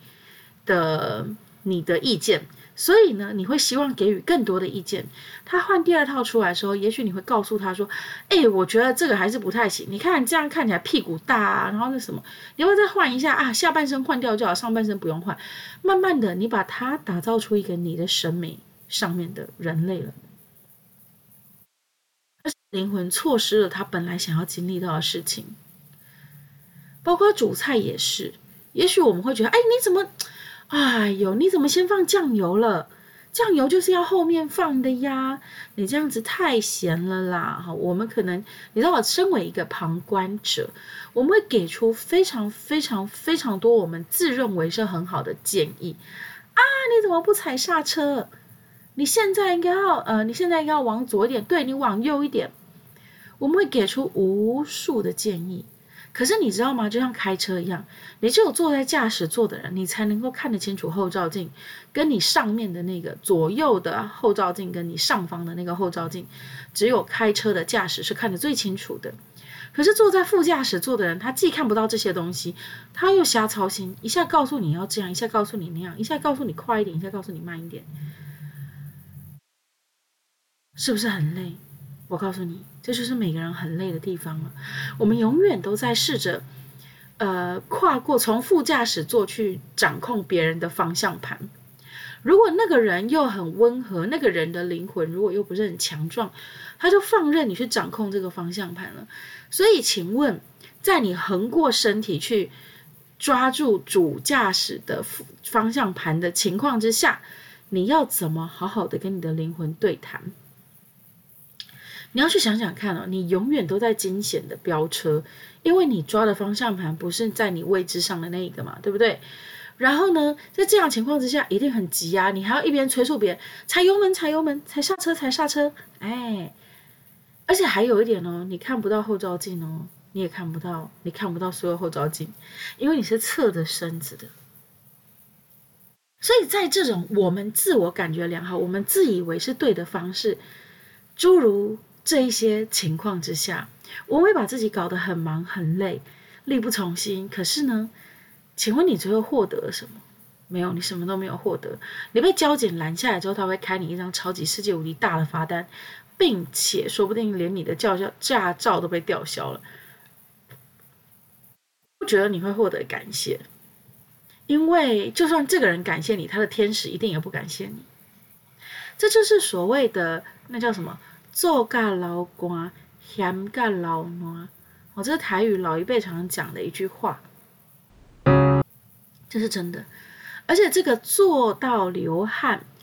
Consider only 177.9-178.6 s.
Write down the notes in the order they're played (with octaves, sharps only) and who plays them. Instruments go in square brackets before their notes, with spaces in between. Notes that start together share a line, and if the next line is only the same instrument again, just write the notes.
[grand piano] C#2 C#3 F#3 C#4